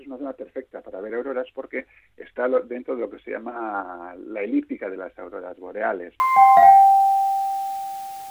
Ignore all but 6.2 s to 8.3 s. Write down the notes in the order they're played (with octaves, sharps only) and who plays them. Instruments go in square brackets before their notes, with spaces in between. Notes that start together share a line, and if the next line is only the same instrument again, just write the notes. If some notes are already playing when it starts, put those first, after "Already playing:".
Already playing: [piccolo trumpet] C6
[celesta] G5
F5
G5